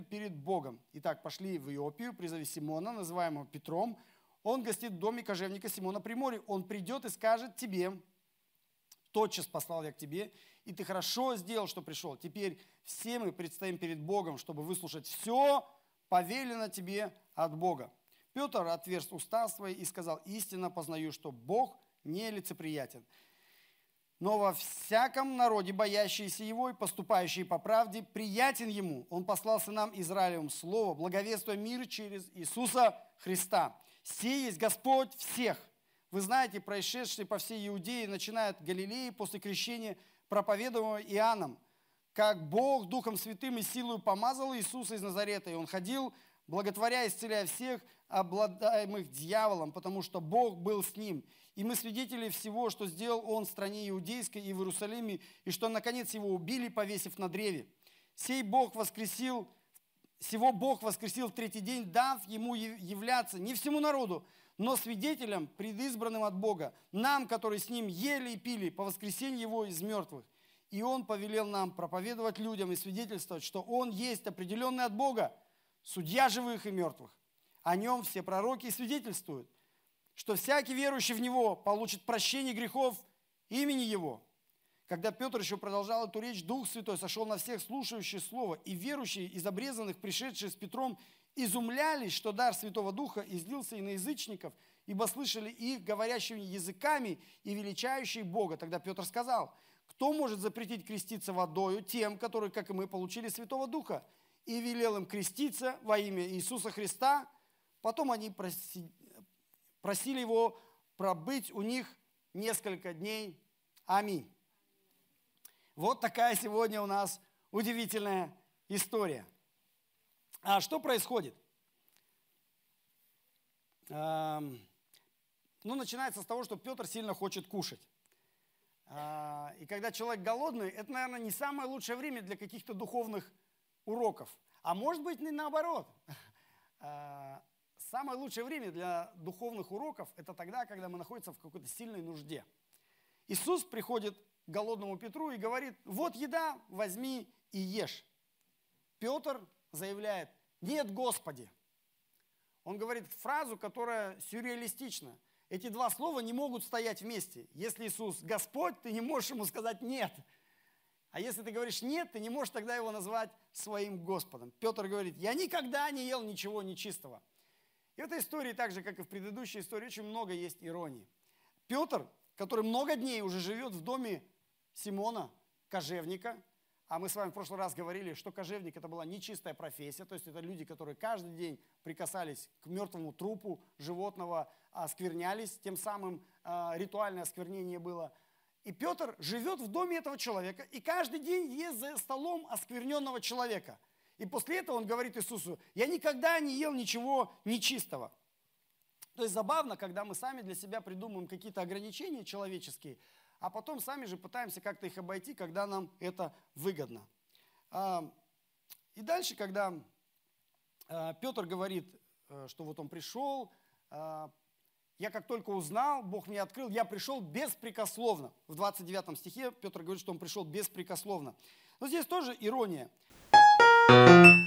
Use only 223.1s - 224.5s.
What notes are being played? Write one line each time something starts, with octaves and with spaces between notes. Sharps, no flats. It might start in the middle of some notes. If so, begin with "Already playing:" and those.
G#5
A#4
B2
F3
E7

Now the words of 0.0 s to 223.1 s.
перед Богом. Итак, пошли в Иопию, призови Симона, называемого Петром. Он гостит в доме кожевника Симона при море. Он придет и скажет тебе, тотчас послал я к тебе, и ты хорошо сделал, что пришел. Теперь все мы предстоим перед Богом, чтобы выслушать все, повелено тебе от Бога. Петр отверз уста свои и сказал, истинно познаю, что Бог не лицеприятен но во всяком народе, боящиеся его и поступающие по правде, приятен ему. Он послал сынам Израилевым слово, благовествуя мир через Иисуса Христа. Сей есть Господь всех. Вы знаете, происшедшие по всей Иудее, начиная от Галилеи после крещения, проповедуемого Иоанном, как Бог Духом Святым и силой помазал Иисуса из Назарета, и Он ходил благотворя и исцеляя всех обладаемых дьяволом, потому что Бог был с ним. И мы свидетели всего, что сделал он в стране Иудейской и в Иерусалиме, и что, наконец, его убили, повесив на древе. Сей Бог воскресил, всего Бог воскресил в третий день, дав ему являться не всему народу, но свидетелям, предизбранным от Бога, нам, которые с ним ели и пили по воскресенью его из мертвых. И он повелел нам проповедовать людям и свидетельствовать, что он есть определенный от Бога, судья живых и мертвых. О нем все пророки свидетельствуют, что всякий верующий в Него получит прощение грехов имени Его. Когда Петр еще продолжал эту речь, Дух Святой сошел на всех слушающих Слово, и верующие из обрезанных, пришедшие с Петром, изумлялись, что дар Святого Духа излился и на язычников, ибо слышали их, говорящими языками и величающие Бога. Тогда Петр сказал, кто может запретить креститься водою тем, которые, как и мы, получили Святого Духа? и велел им креститься во имя Иисуса Христа. Потом они просили его пробыть у них несколько дней. Аминь. Вот такая сегодня у нас удивительная история. А что происходит? Ну, начинается с того, что Петр сильно хочет кушать. А, и когда человек голодный, это, наверное, не самое лучшее время для каких-то духовных уроков. А может быть, не наоборот. А, самое лучшее время для духовных уроков– это тогда, когда мы находимся в какой-то сильной нужде. Иисус приходит к голодному Петру и говорит, вот еда, возьми и ешь. Петр заявляет, нет, Господи. Он говорит фразу, которая сюрреалистична. Эти два слова не могут стоять вместе. Если Иисус Господь, ты не можешь ему сказать нет. А если ты говоришь нет, ты не можешь тогда его назвать своим Господом. Петр говорит, я никогда не ел ничего нечистого. И в этой истории, так же, как и в предыдущей истории, очень много есть иронии. Петр, который много дней уже живет в доме Симона, кожевника, а мы с вами в прошлый раз говорили, что кожевник это была нечистая профессия, то есть это люди, которые каждый день прикасались к мертвому трупу животного, осквернялись, тем самым э, ритуальное осквернение было. И Петр живет в доме этого человека и каждый день ест за столом оскверненного человека. И после этого он говорит Иисусу, я никогда не ел ничего нечистого. То есть забавно, когда мы сами для себя придумываем какие-то ограничения человеческие, а потом сами же пытаемся как-то их обойти, когда нам это выгодно. А, и дальше, когда а, Петр говорит, э, что вот он пришел, а, я как только узнал, Бог мне открыл, я пришел беспрекословно. В 29 стихе Петр говорит, что он пришел беспрекословно. Но здесь тоже ирония,